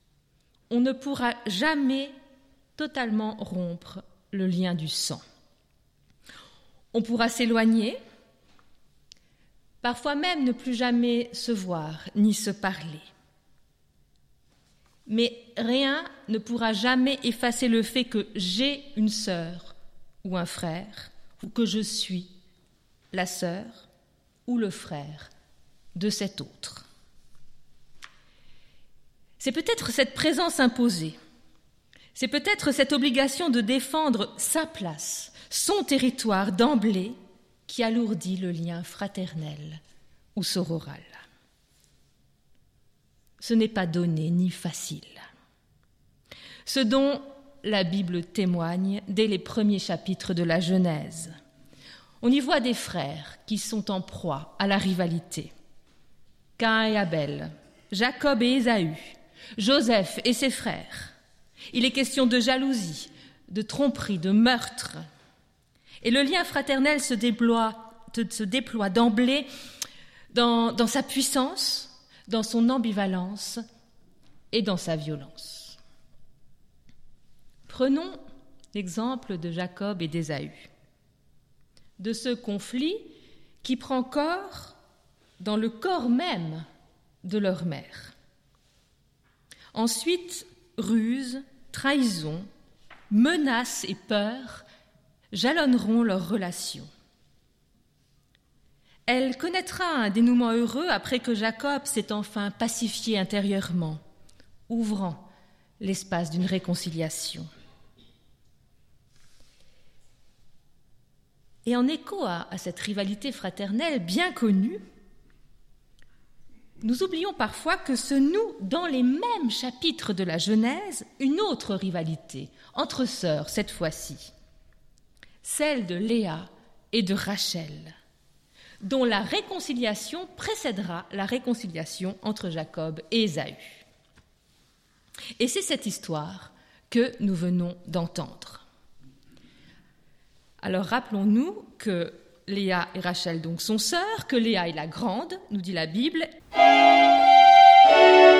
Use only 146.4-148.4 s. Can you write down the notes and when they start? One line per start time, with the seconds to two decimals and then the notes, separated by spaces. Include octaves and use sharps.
146.55 C#4 E4 G#4 F5 G5
147.20 F5 G5
147.86 D4 F#4 A4 E5 F#5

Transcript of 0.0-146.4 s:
on ne pourra jamais totalement rompre le lien du sang. On pourra s'éloigner, parfois même ne plus jamais se voir ni se parler. Mais rien ne pourra jamais effacer le fait que j'ai une sœur ou un frère, ou que je suis la sœur ou le frère de cet autre. C'est peut-être cette présence imposée, c'est peut-être cette obligation de défendre sa place, son territoire d'emblée, qui alourdit le lien fraternel ou sororal. Ce n'est pas donné ni facile. Ce dont la Bible témoigne dès les premiers chapitres de la Genèse. On y voit des frères qui sont en proie à la rivalité. Cain et Abel, Jacob et Ésaü, Joseph et ses frères. Il est question de jalousie, de tromperie, de meurtre. Et le lien fraternel se déploie, d'emblée dans, dans sa puissance, dans son ambivalence et dans sa violence. Prenons l'exemple de Jacob et d'Ésaü, de ce conflit qui prend corps dans le corps même de leur mère. Ensuite, ruse, trahison, menace et peur jalonneront leur relation. Elle connaîtra un dénouement heureux après que Jacob s'est enfin pacifié intérieurement, ouvrant l'espace d'une réconciliation. Et en écho à, cette rivalité fraternelle bien connue, nous oublions parfois que se noue dans les mêmes chapitres de la Genèse une autre rivalité, entre sœurs cette fois-ci, celle de Léa et de Rachel, dont la réconciliation précédera la réconciliation entre Jacob et Ésaü. Et c'est cette histoire que nous venons d'entendre. Alors rappelons-nous que Léa et Rachel donc sont sœurs, que Léa est la grande, nous dit la Bible,